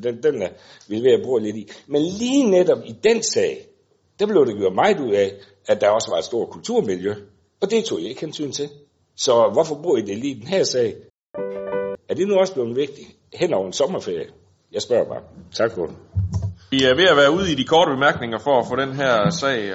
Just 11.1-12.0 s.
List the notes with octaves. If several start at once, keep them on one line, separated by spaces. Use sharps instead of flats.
D5
G3 B4
D5
D5
G3 B4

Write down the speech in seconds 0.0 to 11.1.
Den, den er vi ved at bruge lidt i. Men lige netop i den sag, der blev det gjort meget ud af, at der også var et stort kulturmiljø, og det tog jeg ikke hensyn til. Så hvorfor bruger I det lige i den her sag?